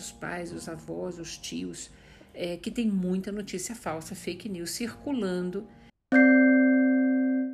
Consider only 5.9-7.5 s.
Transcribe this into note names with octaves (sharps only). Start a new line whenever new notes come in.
C4 D5 G6 C7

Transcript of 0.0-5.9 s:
os pais, os avós, os tios, é, que tem muita notícia falsa, fake news circulando